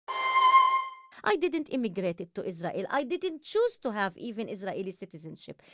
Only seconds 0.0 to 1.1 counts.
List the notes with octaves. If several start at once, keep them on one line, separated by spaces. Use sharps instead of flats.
C6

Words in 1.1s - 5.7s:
I didn't immigrate to Israel. I didn't choose to have even Israeli citizenship.